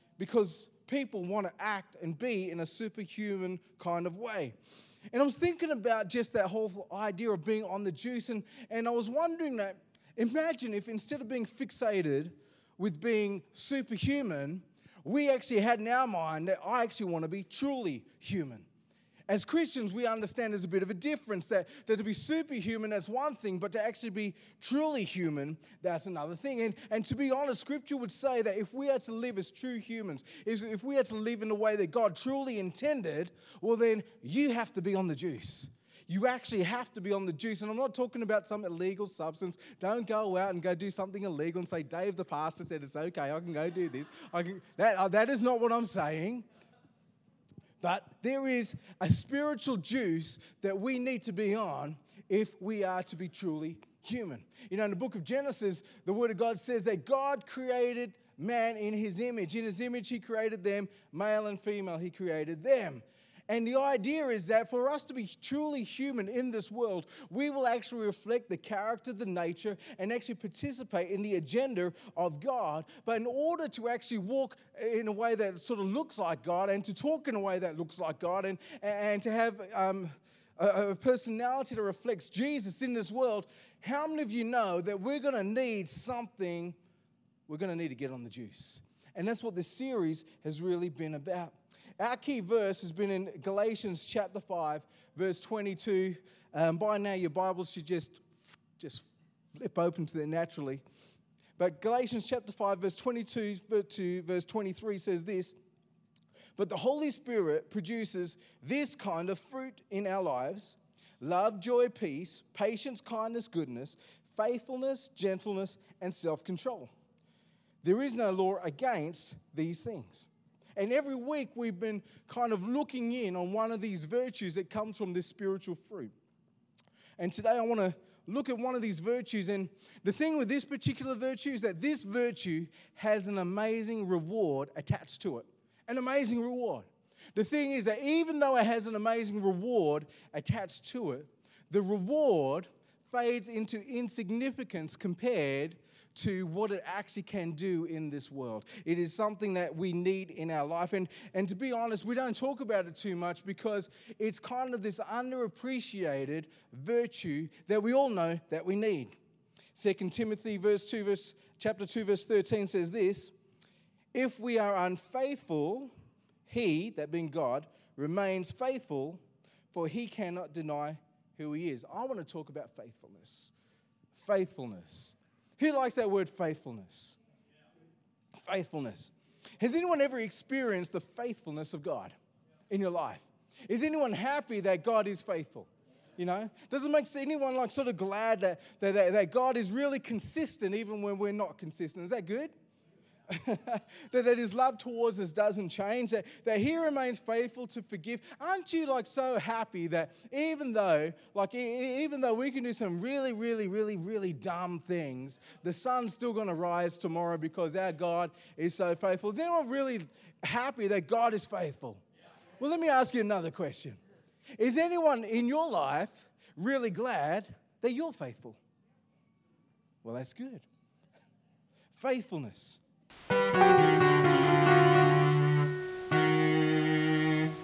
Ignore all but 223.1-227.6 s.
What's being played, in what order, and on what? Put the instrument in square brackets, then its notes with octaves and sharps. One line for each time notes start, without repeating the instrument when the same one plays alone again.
[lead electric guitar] G3 [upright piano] B4
[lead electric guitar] F#3 [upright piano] F#4
[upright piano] G4
F#4
[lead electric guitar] D#3
[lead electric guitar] D3 [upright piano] F#4
[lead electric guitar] D3 [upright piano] F4
[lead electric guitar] C#3
[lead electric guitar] D3 [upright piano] F4
[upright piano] F#4
F4
F#4
[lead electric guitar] D#3 [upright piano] F#4